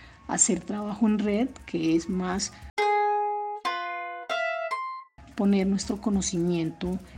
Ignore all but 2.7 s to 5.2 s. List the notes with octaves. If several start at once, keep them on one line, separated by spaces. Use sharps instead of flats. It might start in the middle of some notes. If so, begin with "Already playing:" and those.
G#4 G#5
F4 B4
E5 F5
C6